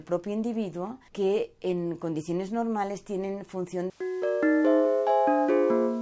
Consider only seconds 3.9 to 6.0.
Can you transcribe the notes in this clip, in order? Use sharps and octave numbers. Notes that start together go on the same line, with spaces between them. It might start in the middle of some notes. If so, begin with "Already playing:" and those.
F#4
A#4 D5
D#4
G#4 C5 E5
G#4
C5 E5 G#5
D4
F4 G#4 C5
A#3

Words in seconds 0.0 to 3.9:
propio individuo que en condiciones normales tienen función